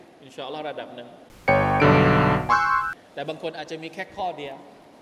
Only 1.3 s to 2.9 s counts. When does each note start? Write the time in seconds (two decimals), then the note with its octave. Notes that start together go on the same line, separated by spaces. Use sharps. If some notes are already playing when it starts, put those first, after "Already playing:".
1.48 G1 C#5 G5 C#7
1.80 B1 G2 D3 D7
2.49 G#5 C6 C#6 E6 F#6 G6